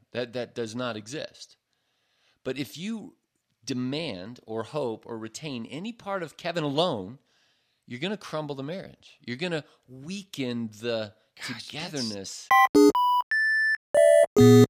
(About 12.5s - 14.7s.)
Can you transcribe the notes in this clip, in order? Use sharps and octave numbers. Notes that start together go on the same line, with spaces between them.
G5 C6 B6
D4 G#4
B5
A6
D5 E5
A#2 B3 G#4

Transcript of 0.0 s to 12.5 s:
That that does not exist. But if you demand or hope or retain any part of Kevin alone, you're going to crumble the marriage. You're going to weaken the Gosh, togetherness.